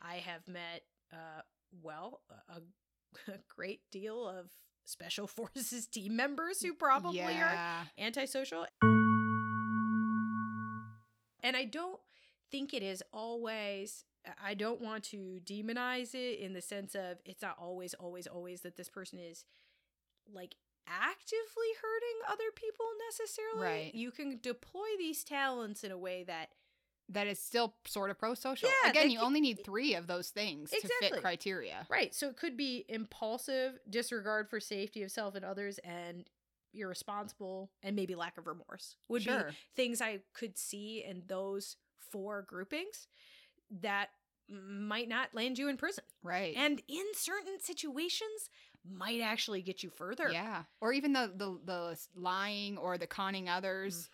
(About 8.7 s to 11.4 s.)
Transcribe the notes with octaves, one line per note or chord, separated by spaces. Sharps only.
A2 A3 C#6 F#6